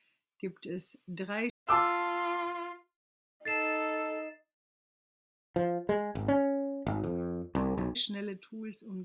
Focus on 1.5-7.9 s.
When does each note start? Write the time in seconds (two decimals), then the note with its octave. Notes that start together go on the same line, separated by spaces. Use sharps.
1.69 F4 A5 D6 E6
3.45 D#4 A4 A6 C7 E7
5.56 F3
5.89 G#3
6.15 G#1
6.28 C#4
6.87 G#1
7.04 F2
7.55 C2
7.77 B1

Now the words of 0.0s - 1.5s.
gibt es drei